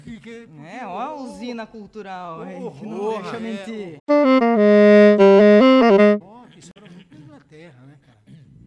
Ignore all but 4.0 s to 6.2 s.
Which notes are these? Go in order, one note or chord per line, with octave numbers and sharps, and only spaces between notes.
D4
C4
A#3
G#3
G3
G#3
C4
A#3
G3
G#3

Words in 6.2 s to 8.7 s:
o rock, isso era muito Inglaterra, né, cara?